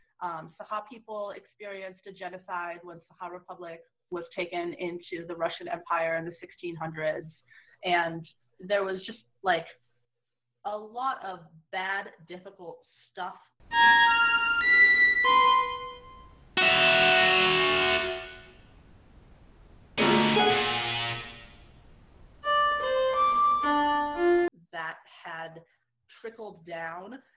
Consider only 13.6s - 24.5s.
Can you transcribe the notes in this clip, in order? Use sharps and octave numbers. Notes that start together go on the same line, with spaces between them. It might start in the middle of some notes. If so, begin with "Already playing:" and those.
A#5 G#6
F6
B6
B4 C6
F#4 E5
D2 A#2 D3 G#3 B3
G#4 F#5 G#5
A#2
D5
C5
D6
D4
F4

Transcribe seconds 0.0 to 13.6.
Um, Sakha people experienced a genocide when Sakha Republic was taken into the Russian Empire in the 1600s. And there was just like a lot of bad, difficult stuff